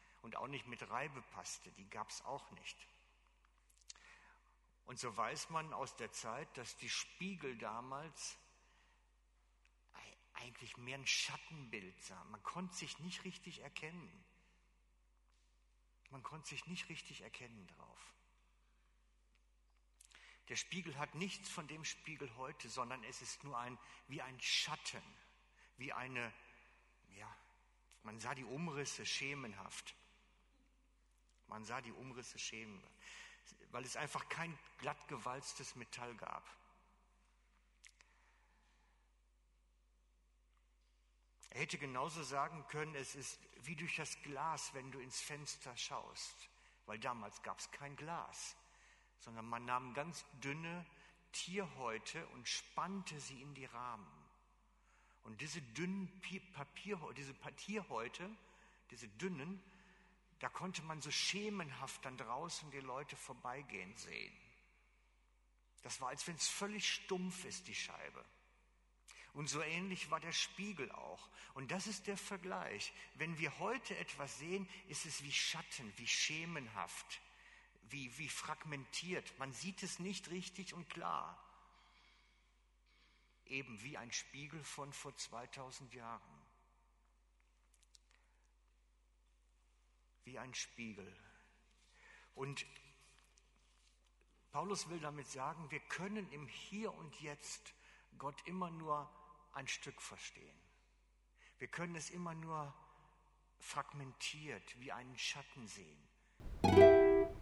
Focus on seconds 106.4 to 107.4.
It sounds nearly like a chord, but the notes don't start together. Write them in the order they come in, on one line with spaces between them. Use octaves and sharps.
G#5 F#5 E4 G4 E5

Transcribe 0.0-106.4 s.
und auch nicht mit Reibepaste, die gab es auch nicht. Und so weiß man aus der Zeit, dass die Spiegel damals eigentlich mehr ein Schattenbild sahen. Man konnte sich nicht richtig erkennen. Man konnte sich nicht richtig erkennen drauf. Der Spiegel hat nichts von dem Spiegel heute, sondern es ist nur ein, wie ein Schatten, wie eine, ja, man sah die Umrisse schemenhaft. Man sah die Umrisse schämen, weil es einfach kein glatt gewalztes Metall gab. Er hätte genauso sagen können, es ist wie durch das Glas, wenn du ins Fenster schaust, weil damals gab es kein Glas, sondern man nahm ganz dünne Tierhäute und spannte sie in die Rahmen. Und diese dünnen Papier, diese Tierhäute, diese dünnen, da konnte man so schemenhaft dann draußen die Leute vorbeigehen sehen. Das war, als wenn es völlig stumpf ist, die Scheibe. Und so ähnlich war der Spiegel auch. Und das ist der Vergleich. Wenn wir heute etwas sehen, ist es wie Schatten, wie schemenhaft, wie, wie fragmentiert. Man sieht es nicht richtig und klar. Eben wie ein Spiegel von vor 2000 Jahren. Wie ein Spiegel. Und Paulus will damit sagen, wir können im Hier und Jetzt Gott immer nur ein Stück verstehen. Wir können es immer nur fragmentiert wie einen Schatten sehen